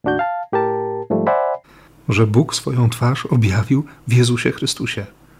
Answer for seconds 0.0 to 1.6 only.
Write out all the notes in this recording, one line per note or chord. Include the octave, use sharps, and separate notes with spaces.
D#2 A2 D4 F#4 G6
F5 A5
A2 G4 A#4 A5
G#2 F3 G3 A3
C5 D5 E5 F#5 G#5 B5